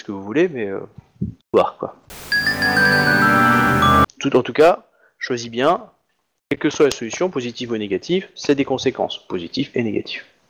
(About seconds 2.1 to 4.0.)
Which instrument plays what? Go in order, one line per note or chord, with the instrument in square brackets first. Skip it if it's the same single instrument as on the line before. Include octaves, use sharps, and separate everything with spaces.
[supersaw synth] F#2 D3 G3 B3 [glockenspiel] G#6
[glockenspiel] A6
G#6
G6
G#6
[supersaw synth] B2 G3 A#3 D4 G4 [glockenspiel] G6
[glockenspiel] F#6
E6
[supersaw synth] E2 C3 D#3 G#3 C#4
[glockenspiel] D6